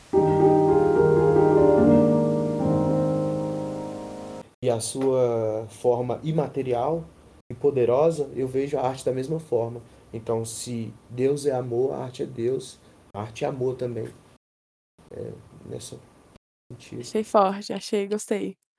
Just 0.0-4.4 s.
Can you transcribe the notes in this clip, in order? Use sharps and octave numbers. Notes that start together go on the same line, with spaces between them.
G2 D#3 D#4 G4
D#4 G4
F4 G#4
G2 D#3 G4 A#4
F4 G#4
D#4 G4
G4
D4 F4
G#2 D#3 A#3 D4
G#2 D#3 C4
C4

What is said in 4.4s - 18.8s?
e a sua forma imaterial e poderosa, eu vejo a arte da mesma forma. Então, se Deus é amor, a arte é Deus, a arte é amor também. É, nessa sentido. Achei forte, achei, gostei.